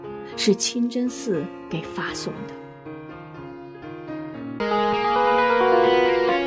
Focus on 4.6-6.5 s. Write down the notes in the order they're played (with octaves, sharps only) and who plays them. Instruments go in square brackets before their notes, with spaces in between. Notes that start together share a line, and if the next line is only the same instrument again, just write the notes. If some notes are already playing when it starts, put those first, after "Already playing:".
Already playing: [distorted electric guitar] G#3 [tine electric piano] A#4
[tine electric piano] G#4
[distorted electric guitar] A#3
[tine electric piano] G#4
B4
B4
B4
A#4
F#4
F4
[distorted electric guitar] B3
A#3
[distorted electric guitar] C#4 [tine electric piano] F4